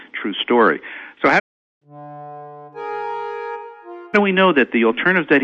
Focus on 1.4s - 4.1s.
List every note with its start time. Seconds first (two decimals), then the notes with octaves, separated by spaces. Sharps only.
1.84 D3
2.75 G#4 A#4 G#5
3.84 F4